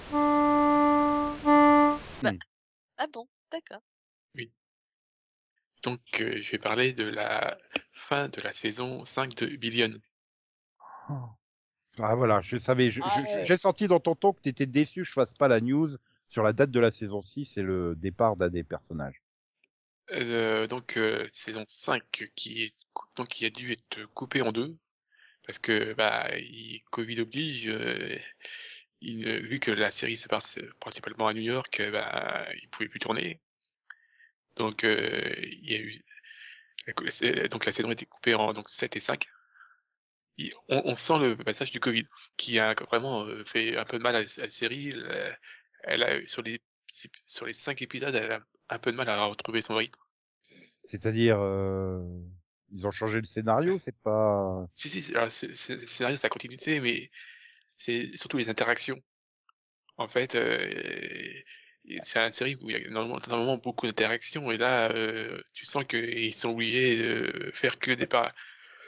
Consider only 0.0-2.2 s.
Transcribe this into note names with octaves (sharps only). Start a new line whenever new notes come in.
D4
D4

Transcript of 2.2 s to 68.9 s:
bah, ah bon, d'accord. Donc, euh, je vais parler de la fin de la saison 5 de Billion. Ah voilà, je savais, Ah ouais. j'ai senti dans ton ton que t'étais déçu que je fasse pas la news sur la date de la saison 6 et le départ d'un des personnages. Euh, donc, euh, saison 5 qui est donc qui a dû être coupée en deux parce que bah il, Covid oblige. euh, il, euh, vu que la série se passe principalement à New York, euh, bah il pouvait plus tourner. Donc euh, il y a eu la- donc la saison a été coupée en donc 7 et 5. Il- on, on sent le passage du Covid qui a vraiment euh, fait un peu de mal à, la- à la série. Elle, elle a sur les sur les cinq épisodes, elle a un peu de mal à retrouver son rythme. C'est-à-dire, euh, ils ont changé le scénario, c'est pas... Si, si, le scénario, c'est la continuité, mais c'est surtout les interactions. En fait, euh, c'est une série où il y a normalement, beaucoup d'interactions, et là, euh, tu sens qu'ils sont obligés de faire que des pas,